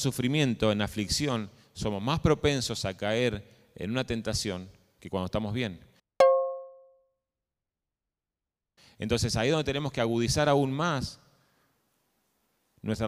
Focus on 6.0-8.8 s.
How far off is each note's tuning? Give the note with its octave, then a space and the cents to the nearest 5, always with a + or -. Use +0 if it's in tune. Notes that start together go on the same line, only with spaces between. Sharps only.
C5 +25 F5 +0 C#6 -40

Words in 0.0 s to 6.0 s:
sufrimiento, en aflicción, somos más propensos a caer en una tentación que cuando estamos bien.